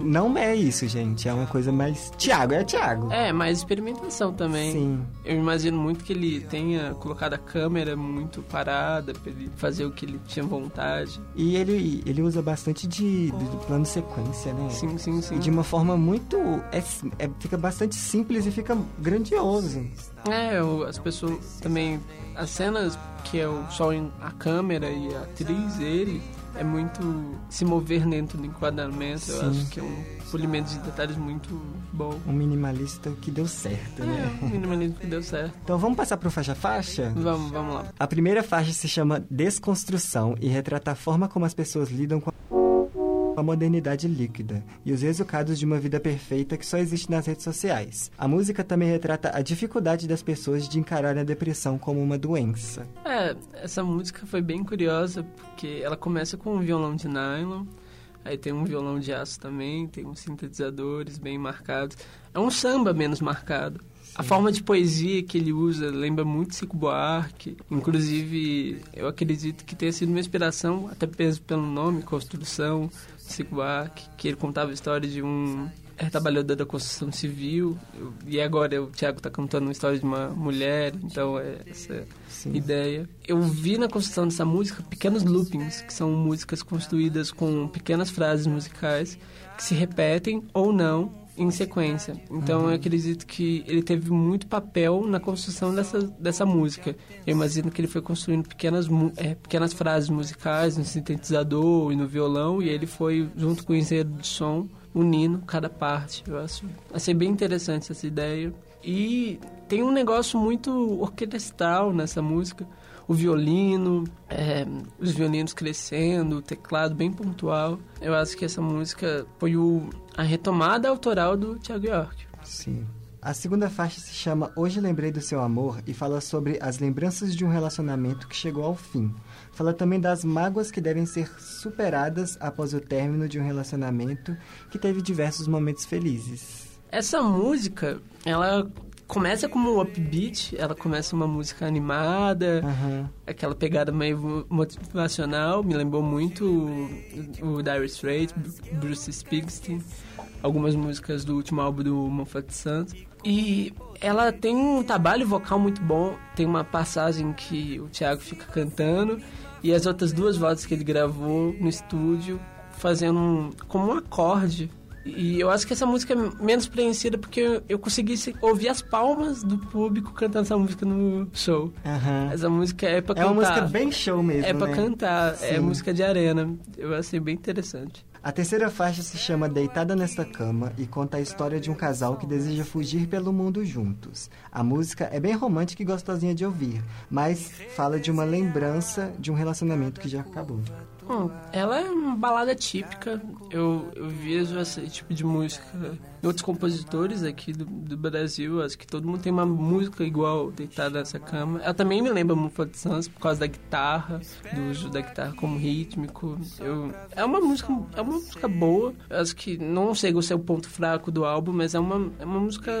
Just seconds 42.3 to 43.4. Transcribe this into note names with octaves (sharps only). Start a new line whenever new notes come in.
A#3 C#4 F#4
D#4 F#4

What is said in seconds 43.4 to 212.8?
a modernidade líquida e os resultados de uma vida perfeita que só existe nas redes sociais. A música também retrata a dificuldade das pessoas de encarar a depressão como uma doença. É, essa música música foi bem curiosa, porque ela começa com um violão de nylon, aí tem um violão de aço também, tem uns sintetizadores bem marcados. É um samba menos marcado. A forma de poesia que ele usa lembra muito Chico Buarque. Inclusive, eu acredito que tenha sido uma inspiração, até mesmo pelo nome, Construção, Chico Buarque, que ele contava a história de um trabalhador da construção civil eu, e agora o Tiago está contando uma história de uma mulher, então é essa Sim. ideia. Eu vi na construção dessa música pequenos loopings, que são músicas construídas com pequenas frases musicais que se repetem ou não em sequência. Então uhum. eu acredito que ele teve muito papel na construção dessa, dessa música. Eu imagino que ele foi construindo pequenas, é, pequenas frases musicais no sintetizador e no violão, e ele foi, junto com o engenheiro de som, unindo cada parte. Eu acho, achei bem interessante essa ideia. E tem um negócio muito orquestral nessa música. O violino, é, os violinos crescendo, o teclado bem pontual. Eu acho que essa música foi o, a retomada autoral do Thiago York. Sim. A segunda faixa se chama Hoje Lembrei do Seu Amor e fala sobre as lembranças de um relacionamento que chegou ao fim. Fala também das mágoas que devem ser superadas após o término de um relacionamento que teve diversos momentos felizes. Essa música, ela começa como um upbeat, ela começa uma música animada, uhum. aquela pegada meio motivacional, me lembrou muito o, o Dire Straits, Bruce Springsteen, algumas músicas do último álbum do Moffat Santos. E ela tem um trabalho vocal muito bom, tem uma passagem que o Thiago fica cantando e as outras duas vozes que ele gravou no estúdio fazendo um, como um acorde. E eu acho que essa música é menos preenchida porque eu, consegui ouvir as palmas do público cantando essa música no show. Uhum. Essa música é pra cantar. É uma música bem show mesmo, É pra né? cantar, é Sim. é música de arena. Eu achei bem interessante. A terceira faixa se chama Deitada Nesta Cama e conta a história de um casal que deseja fugir pelo mundo juntos. A música é bem romântica e gostosinha de ouvir, mas fala de uma lembrança de um relacionamento que já acabou. Bom, ela é uma balada típica. Eu, eu vejo esse tipo de música outros compositores aqui do, do Brasil. Acho que todo mundo tem uma música igual deitada nessa cama. Ela também me lembra Mumford Sons por causa da guitarra, do uso da guitarra como rítmico. Eu, é uma música é uma música boa. Eu acho que não sei se é o ponto fraco do álbum, mas é uma, é uma música